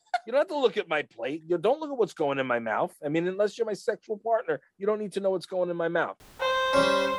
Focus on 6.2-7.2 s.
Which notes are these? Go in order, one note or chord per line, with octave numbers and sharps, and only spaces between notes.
C5
G3 C#4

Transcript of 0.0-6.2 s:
You don't have to look at my plate. You don't look at what's going in my mouth. I mean, unless you're my sexual partner, you don't need to know what's going in my mouth.